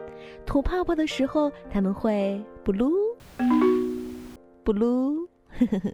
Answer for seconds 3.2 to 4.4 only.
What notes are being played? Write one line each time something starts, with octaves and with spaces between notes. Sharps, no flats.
B3
D#4
F#4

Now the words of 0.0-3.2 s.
吐泡泡的时候，它们会布噜。